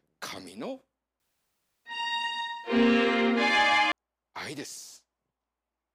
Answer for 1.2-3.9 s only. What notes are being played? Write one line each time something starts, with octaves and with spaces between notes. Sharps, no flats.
A#5
A#3 C4 F4 G4 A#4
D#4 D5 F5 G#5 C6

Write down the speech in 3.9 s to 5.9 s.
愛です。